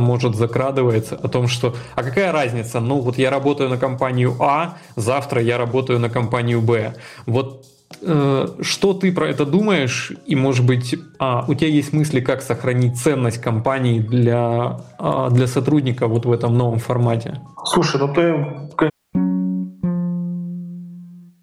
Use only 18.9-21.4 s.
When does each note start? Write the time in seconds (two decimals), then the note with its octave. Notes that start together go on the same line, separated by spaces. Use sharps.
19.15 F#3 C#4
19.83 F3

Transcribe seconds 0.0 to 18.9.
может закрадывается о том, что, а какая разница, ну вот я работаю на компанию А, завтра я работаю на компанию Б. Вот э, что ты про это думаешь? И, может быть, а, у тебя есть мысли, как сохранить ценность компании для, а, для сотрудника вот в этом новом формате? Слушай, ну ты,